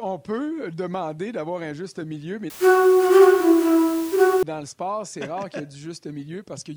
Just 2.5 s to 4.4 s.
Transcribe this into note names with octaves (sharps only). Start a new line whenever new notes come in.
F#4
F#4
G4
F#4
E4
E4
G4
F#4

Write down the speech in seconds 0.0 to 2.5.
on peut demander d'avoir un juste milieu, mais